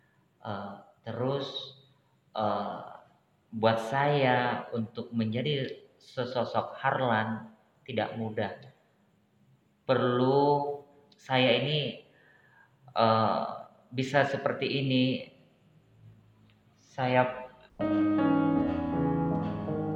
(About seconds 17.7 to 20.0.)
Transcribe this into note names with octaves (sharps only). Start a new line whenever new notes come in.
G#2 D#4
E3 C#4
E2
C#3 E3
G#2
D#3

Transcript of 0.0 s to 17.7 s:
Uh, terus uh, buat saya untuk menjadi sesosok Harlan tidak mudah. Perlu saya ini uh, bisa seperti ini. Saya